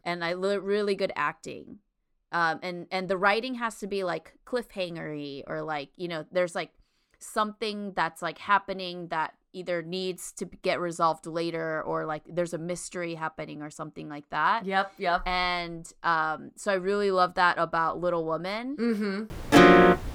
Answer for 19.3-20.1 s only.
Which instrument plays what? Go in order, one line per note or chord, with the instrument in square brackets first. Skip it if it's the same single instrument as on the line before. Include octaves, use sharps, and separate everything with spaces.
[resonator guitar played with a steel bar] F3 F#3 G#3 A#3 C#4 D4